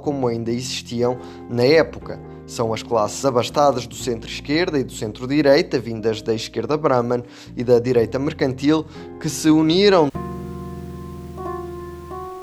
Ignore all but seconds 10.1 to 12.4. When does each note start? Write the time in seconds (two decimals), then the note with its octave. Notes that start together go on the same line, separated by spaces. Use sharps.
10.14 D#2 C#3 F#3 A#3 F4
11.37 F#4
11.45 F4
12.11 F#4